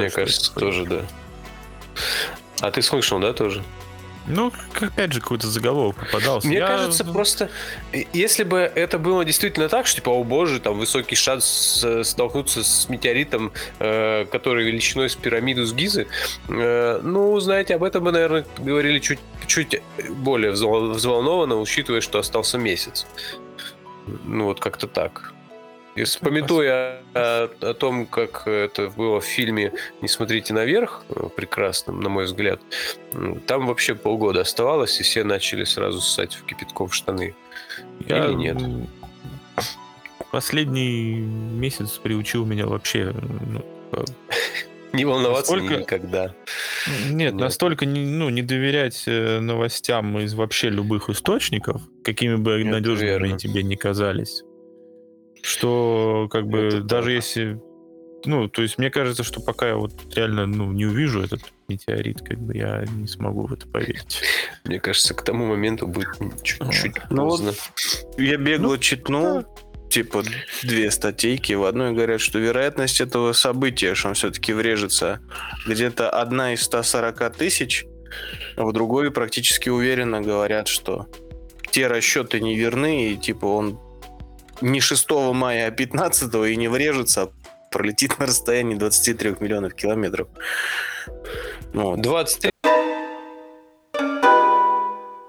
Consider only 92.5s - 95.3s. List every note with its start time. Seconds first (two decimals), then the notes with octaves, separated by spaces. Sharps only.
92.64 D#4 B4 A5 A#5
93.94 C#4 D5
94.23 G#3 F4 G4 B4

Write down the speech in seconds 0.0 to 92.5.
Мне кажется, тоже да. А ты слышал, да, тоже? Ну, опять же, какой-то заголовок попадался. Мне Я... кажется, просто если бы это было действительно так, что типа, о боже, там высокий шанс столкнуться с метеоритом, э, который величиной с пирамиду с Гизы, э, ну, знаете, об этом мы, наверное, говорили чуть, чуть более взволнованно, учитывая, что остался месяц. Ну, вот как-то так. Если пометуя о, о том, как это было в фильме «Не смотрите наверх», э, прекрасном, на мой взгляд, там вообще полгода оставалось, и все начали сразу ссать в кипятком в штаны. Я... Или нет? Последний месяц приучил меня вообще ну, не волноваться настолько... никогда. Нет, Нет, настолько не, ну, не доверять э, новостям из вообще любых источников, какими бы надежными верно. тебе не казались что как бы Это даже так. если ну, то есть мне кажется, что пока я вот реально ну, не увижу этот метеорит, как бы я не смогу в это поверить. Мне кажется, к тому моменту будет чуть-чуть ну, поздно. Вот я бегло ну, читнул, да. типа, две статейки. В одной говорят, что вероятность этого события, что он все-таки врежется, где-то одна из 140 тысяч, а в другой практически уверенно говорят, что те расчеты не верны, и типа он не 6 мая, а 15 и не врежется, а пролетит на расстоянии 23 миллионов километров. Вот. 23